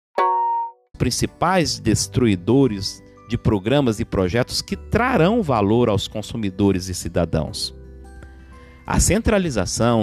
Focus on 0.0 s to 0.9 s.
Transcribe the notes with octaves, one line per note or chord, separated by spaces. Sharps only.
F#4 B4 C#5 A#5